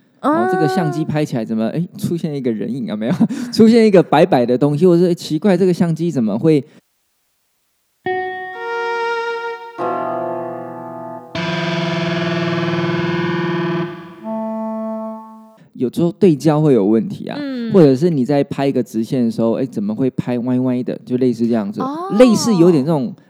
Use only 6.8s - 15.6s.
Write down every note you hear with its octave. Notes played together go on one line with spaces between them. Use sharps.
F#4
A#4
B2 E3 F3
F3 E4
A3